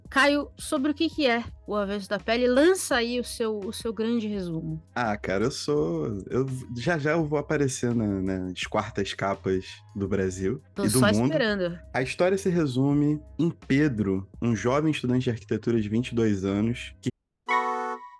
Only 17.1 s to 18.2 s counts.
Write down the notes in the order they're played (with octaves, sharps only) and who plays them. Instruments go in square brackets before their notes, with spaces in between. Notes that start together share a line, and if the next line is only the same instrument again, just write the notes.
[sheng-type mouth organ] B3 F#4 A4 [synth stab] B5 C#6 A#6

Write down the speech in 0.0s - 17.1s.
Caio, sobre o que, que é o Avesso da Pele? Lança aí o seu, o seu grande resumo. Ah, cara, eu sou. Eu, já já eu vou aparecer na, nas quartas capas do Brasil. Tô e do só mundo. esperando. A história se resume em Pedro, um jovem estudante de arquitetura de 22 anos, que